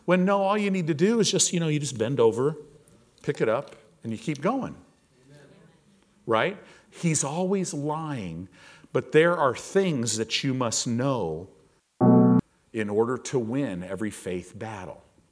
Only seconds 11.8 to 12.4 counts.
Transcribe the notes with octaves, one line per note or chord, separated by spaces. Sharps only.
B2 F#3 A3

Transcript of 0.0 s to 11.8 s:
When no, all you need to do is just, you know, you just bend over, pick it up, and you keep going. Amen. Right? He's always lying, but there are things that you must know